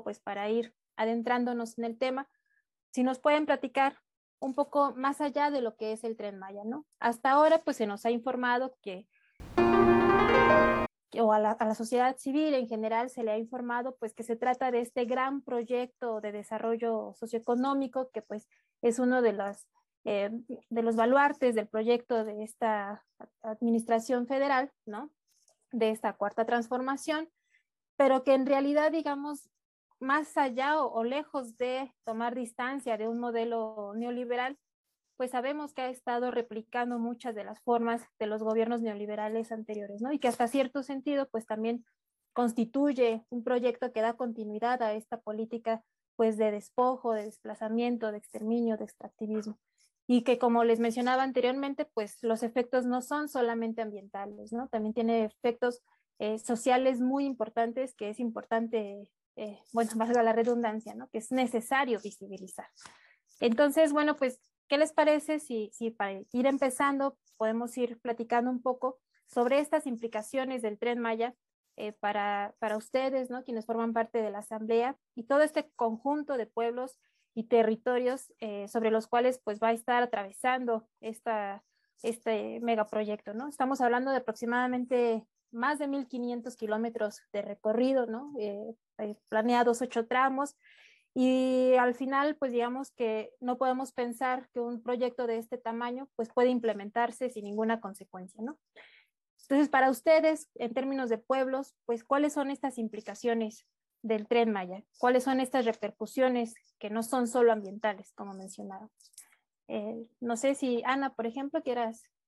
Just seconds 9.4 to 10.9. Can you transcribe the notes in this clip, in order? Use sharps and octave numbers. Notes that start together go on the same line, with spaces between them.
A#2 F4
G4
A#2
F4
A#2 F4
G4
G#4
A#2 A#4
C5
A#2 D#5